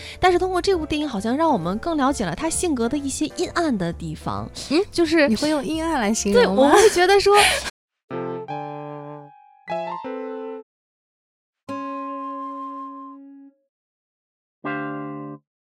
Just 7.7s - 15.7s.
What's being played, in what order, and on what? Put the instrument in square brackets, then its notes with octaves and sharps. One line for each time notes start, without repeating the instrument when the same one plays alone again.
[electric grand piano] C3 F3 [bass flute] A4
[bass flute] D3 [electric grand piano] G5 G#5
[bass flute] F3 [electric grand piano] E5 G#5 B6
[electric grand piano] A5 A#5 C6
[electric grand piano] C4 B4 [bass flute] A4
[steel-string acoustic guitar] C#4 [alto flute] C6
[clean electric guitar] D2 D4 G4 C5 F5